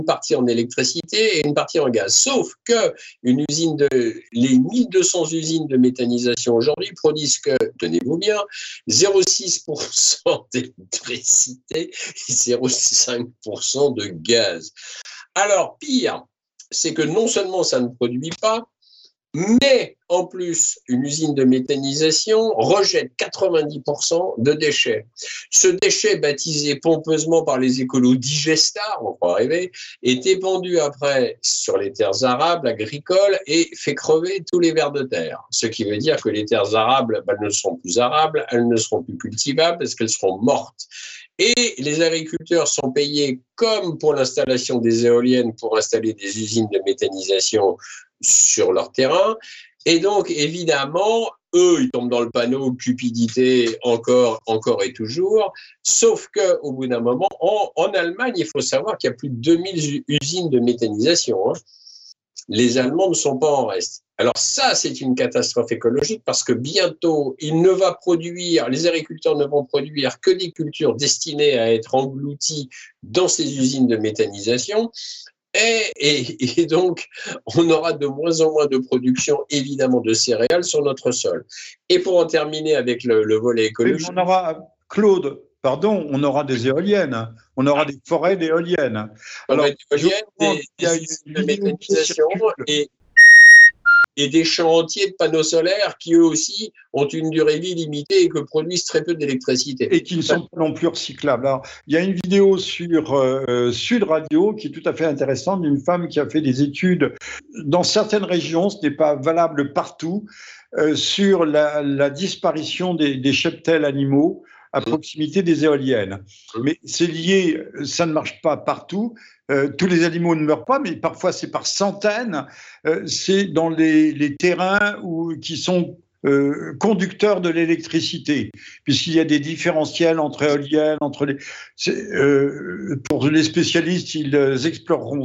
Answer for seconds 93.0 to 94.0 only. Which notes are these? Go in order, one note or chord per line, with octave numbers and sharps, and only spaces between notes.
A#6
F6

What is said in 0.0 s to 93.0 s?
partie en électricité et une partie en gaz. Sauf que une usine de, les 1200 usines de méthanisation aujourd'hui produisent que, tenez-vous bien, 0,6% d'électricité et 0,5% de gaz. Alors, pire, c'est que non seulement ça ne produit pas, mais en plus, une usine de méthanisation rejette 90% de déchets. Ce déchet, baptisé pompeusement par les écolos digestar, on croit rêver, est épandu après sur les terres arables agricoles et fait crever tous les vers de terre. Ce qui veut dire que les terres arables ben, ne seront plus arables, elles ne seront plus cultivables parce qu'elles seront mortes. Et les agriculteurs sont payés comme pour l'installation des éoliennes pour installer des usines de méthanisation sur leur terrain. Et donc, évidemment, eux, ils tombent dans le panneau cupidité encore, encore et toujours. Sauf que, au bout d'un moment, en, Allemagne, il faut savoir qu'il y a plus de 2000 usines de méthanisation. Hein. Les Allemands ne sont pas en reste. Alors ça, c'est une catastrophe écologique parce que bientôt, il ne va produire, les agriculteurs ne vont produire que des cultures destinées à être englouties dans ces usines de méthanisation. Et, donc, on aura de moins en moins de production, évidemment, de céréales sur notre sol. Et pour en terminer avec le, volet écologique. On aura, Claude, pardon, on aura des éoliennes, on aura des forêts d'éoliennes. Alors, des éoliennes, des, méthanisation et,